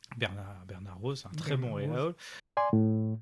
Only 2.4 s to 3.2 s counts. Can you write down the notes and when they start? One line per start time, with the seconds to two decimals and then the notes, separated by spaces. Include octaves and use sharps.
2.57 D5 G#5 C6
2.73 A2